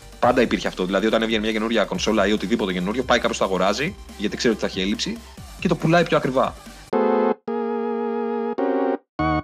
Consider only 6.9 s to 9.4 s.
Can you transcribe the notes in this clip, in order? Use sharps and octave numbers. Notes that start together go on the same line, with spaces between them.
A3 B3 F#4 G#4 A4 C5
A#3 G#4
C4 C#4 F#4 G4 A#4
D#2 D#4 F#5 C#6